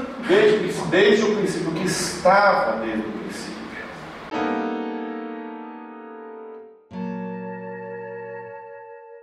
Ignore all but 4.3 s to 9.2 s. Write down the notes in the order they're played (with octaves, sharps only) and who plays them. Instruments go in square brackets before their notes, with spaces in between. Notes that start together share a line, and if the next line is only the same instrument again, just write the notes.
[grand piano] G3 A#3 B3 C#4 D#4 A4
[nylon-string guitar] A#2 F#3 [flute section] A#4 C#5 A5